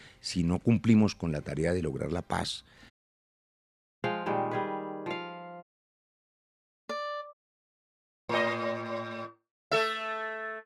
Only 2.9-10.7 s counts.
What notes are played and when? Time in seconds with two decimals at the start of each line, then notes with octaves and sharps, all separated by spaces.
4.04 F3 G#3 F5 G5
4.26 A#2 D#3 G3 G#3
4.51 G3 G#4 B4
5.06 F3 F5
6.89 D5
8.29 A2 D#5
9.71 A3 A4 E5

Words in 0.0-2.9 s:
si no cumplimos con la tarea de lograr la paz,